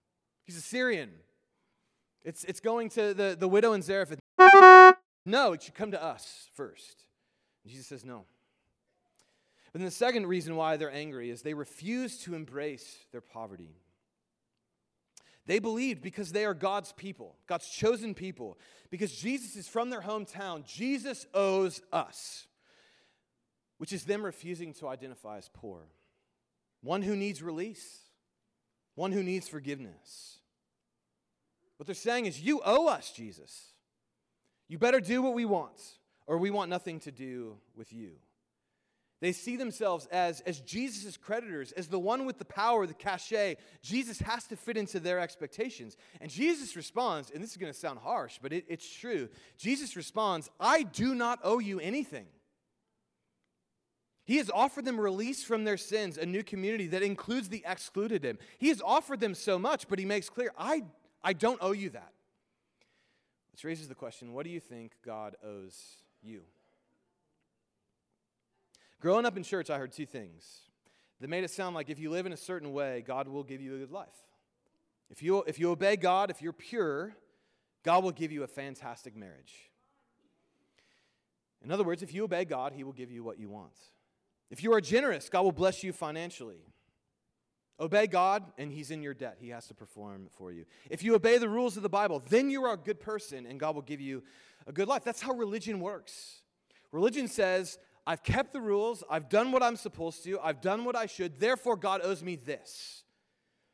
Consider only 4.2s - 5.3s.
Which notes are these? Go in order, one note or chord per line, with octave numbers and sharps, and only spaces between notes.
F#4
G5
G4
F#4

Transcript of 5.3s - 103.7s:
No, it should come to us first. And Jesus says no. But then the second reason why they're angry is they refuse to embrace their poverty. They believed because they are God's people, God's chosen people. Because Jesus is from their hometown, Jesus owes us, which is them refusing to identify as poor. One who needs release, one who needs forgiveness. What they're saying is, You owe us, Jesus. You better do what we want, or we want nothing to do with you. They see themselves as, as Jesus' creditors, as the one with the power, the cachet. Jesus has to fit into their expectations. And Jesus responds, and this is going to sound harsh, but it, it's true. Jesus responds, I do not owe you anything. He has offered them release from their sins, a new community that includes the excluded him. He has offered them so much, but he makes clear, I, I don't owe you that. Which raises the question what do you think God owes you? Growing up in church, I heard two things that made it sound like if you live in a certain way, God will give you a good life. If you, if you obey God, if you're pure, God will give you a fantastic marriage. In other words, if you obey God, He will give you what you want. If you are generous, God will bless you financially. Obey God, and He's in your debt. He has to perform for you. If you obey the rules of the Bible, then you are a good person, and God will give you a good life. That's how religion works. Religion says, I've kept the rules. I've done what I'm supposed to. I've done what I should. Therefore, God owes me this.